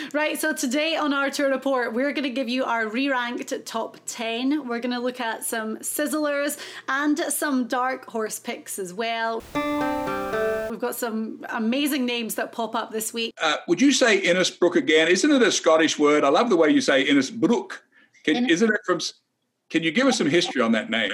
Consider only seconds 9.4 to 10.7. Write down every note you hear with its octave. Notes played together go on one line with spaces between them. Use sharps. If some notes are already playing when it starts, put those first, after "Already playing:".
D4
C4
G3
A3